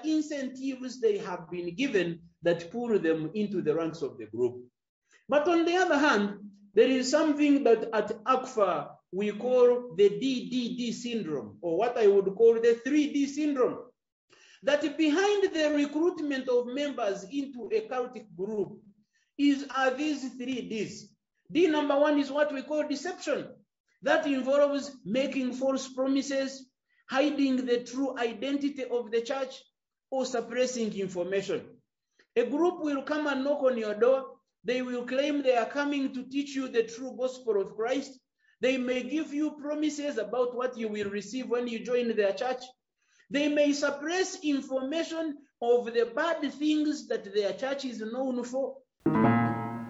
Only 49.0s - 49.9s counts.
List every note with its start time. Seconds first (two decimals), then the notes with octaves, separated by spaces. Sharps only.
49.06 D#3
49.15 A2
49.24 A#2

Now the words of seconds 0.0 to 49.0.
incentives they have been given that pull them into the ranks of the group. But on the other hand, there is something that at ACFA we call the DDD syndrome, or what I would call the 3D syndrome. That behind the recruitment of members into a cultic group is are these three Ds. D number one is what we call deception. That involves making false promises, hiding the true identity of the church, or suppressing information. A group will come and knock on your door. They will claim they are coming to teach you the true gospel of Christ. They may give you promises about what you will receive when you join their church. They may suppress information of the bad things that their church is known for.